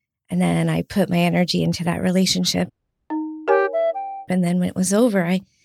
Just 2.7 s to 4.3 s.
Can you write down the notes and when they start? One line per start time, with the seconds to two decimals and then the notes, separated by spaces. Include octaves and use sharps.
3.10 D#4
3.48 G4 A#4 C#5 G#5
3.73 E5
3.95 G5